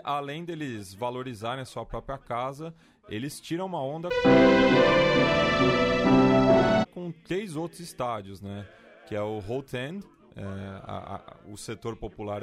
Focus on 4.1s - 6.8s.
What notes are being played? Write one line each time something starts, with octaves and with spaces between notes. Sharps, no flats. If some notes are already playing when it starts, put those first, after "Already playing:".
Already playing: B4
B2 G3 C4 E4 C5
D3 F#3 B3 E4 D5
E2 B2 A3 D4 F#4 E5
B2 F#3 B3
C3 G3 D4
A2 F#3 A3 D4 F#4 F#5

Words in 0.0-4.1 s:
além deles valorizarem a sua própria casa, eles tiram uma onda